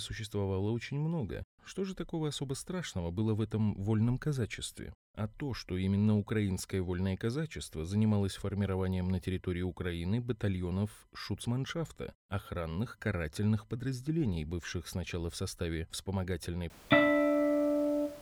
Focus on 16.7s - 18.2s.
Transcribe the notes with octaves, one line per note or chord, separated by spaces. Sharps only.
D4 E5